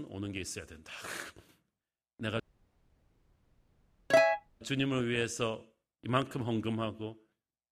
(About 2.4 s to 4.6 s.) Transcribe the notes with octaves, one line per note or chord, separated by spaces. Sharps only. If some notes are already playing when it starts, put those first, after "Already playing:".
C#5 E5 G#5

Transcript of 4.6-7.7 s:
주님을 위해서 이만큼 헌금하고